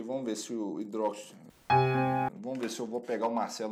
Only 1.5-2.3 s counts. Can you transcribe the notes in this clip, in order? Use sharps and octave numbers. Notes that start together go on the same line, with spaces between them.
C3 G#5
C4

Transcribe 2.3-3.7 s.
Vamos ver se eu vou pegar o Marcelo